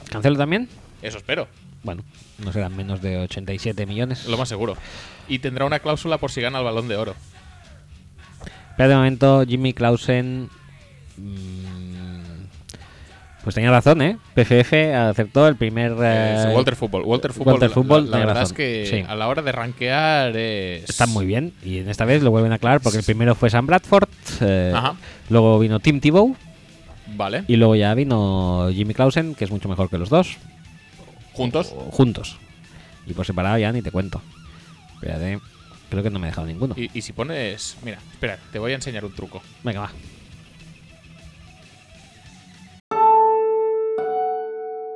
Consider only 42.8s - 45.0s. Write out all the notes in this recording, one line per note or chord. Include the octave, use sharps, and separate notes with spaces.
A4
F#5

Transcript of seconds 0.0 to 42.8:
¿Cancelo también? Eso espero, Bueno, no serán menos de 87 millones. lo más seguro. Y tendrá una cláusula por si gana el balón de oro. Pero de momento, Jimmy Clausen. mm, pues tenía razón, ¿eh? PFF aceptó el primer. Es eh, Walter Football. Walter Football, Walter la- Football, la, la tenía verdad razón. es que Sí. a la hora de rankear es... Está muy bien. Y en esta vez lo vuelven a aclarar porque el primero fue Sam Bradford. eh, Ajá. Luego vino Tim Tebow. Vale. Y luego ya vino Jimmy Clausen, que es mucho mejor que los dos. Juntos. o juntos. Y por separado ya ni te cuento. Espérate. Creo que no me he dejado ninguno. Y, y si pones... Mira, espera, te voy a enseñar un truco. Venga, va.